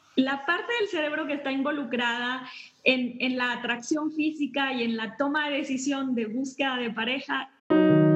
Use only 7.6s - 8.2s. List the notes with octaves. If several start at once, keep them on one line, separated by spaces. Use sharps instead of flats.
F#3 D#4
D#3